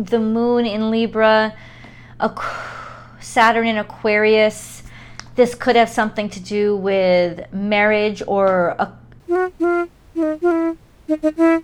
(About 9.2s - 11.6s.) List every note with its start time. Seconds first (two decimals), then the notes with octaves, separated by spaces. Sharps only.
9.29 F4
9.35 F#4
9.60 E4
9.64 F4
10.16 E4
10.23 D#4
10.42 F4
10.51 E4
11.08 D#4
11.23 D#4
11.37 E4